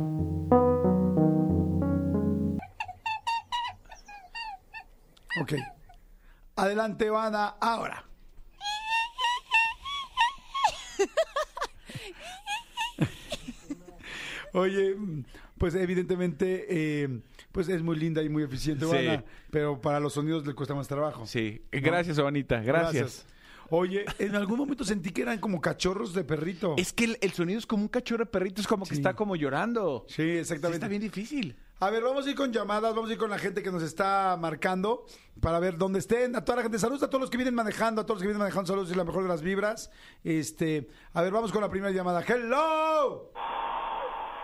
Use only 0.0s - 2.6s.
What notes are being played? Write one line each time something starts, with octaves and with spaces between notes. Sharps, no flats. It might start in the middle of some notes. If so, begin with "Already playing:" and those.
Already playing: D#3
F2
B3
F#3
D#3
F2
C#4
G#3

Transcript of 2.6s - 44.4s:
Ok. Adelante, Oana, ahora. Oye, pues evidentemente, eh, pues es muy linda y muy eficiente, Sí. Pero para los sonidos le cuesta más trabajo. Sí, gracias, Juanita, gracias. Oye, en algún momento sentí que eran como cachorros de perrito. Es que el, el sonido es como un cachorro de perrito, es como que está como llorando. Sí, Sí, exactamente. está bien difícil. A ver, vamos a ir con llamadas, vamos a ir con la gente que nos está marcando para ver dónde estén. A toda la gente, saludos a todos los que vienen manejando, a todos los que vienen manejando, saludos y la mejor de las vibras. Este, a ver, vamos con la primera llamada. ¡Hello!